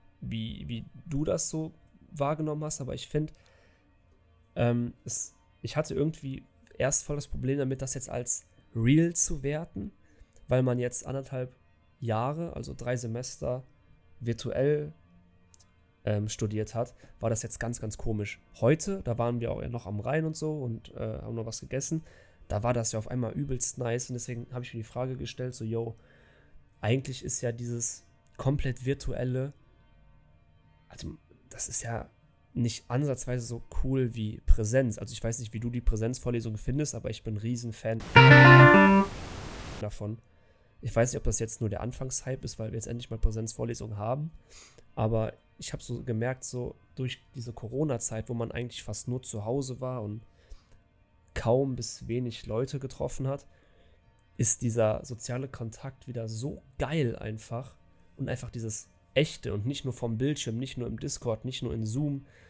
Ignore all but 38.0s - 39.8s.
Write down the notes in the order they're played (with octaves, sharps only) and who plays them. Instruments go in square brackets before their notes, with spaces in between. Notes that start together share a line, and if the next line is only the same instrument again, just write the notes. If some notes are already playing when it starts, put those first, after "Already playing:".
[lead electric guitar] C3 [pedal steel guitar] A#4
[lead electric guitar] C3 [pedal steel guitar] D4
[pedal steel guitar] F4
D4
G3